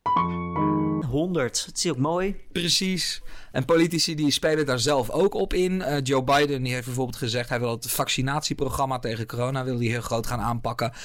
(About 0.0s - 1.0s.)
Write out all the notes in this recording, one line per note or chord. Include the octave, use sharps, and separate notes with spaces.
B5
F2 C#6
D#3 G#3 D#4 B5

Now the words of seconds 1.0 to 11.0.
100. Het is ook mooi. Precies. En politici die spelen daar zelf ook op in. Joe Biden die heeft bijvoorbeeld gezegd gezegd. Hij wil het vaccinatieprogramma tegen corona wil hij heel groot gaan aanpakken.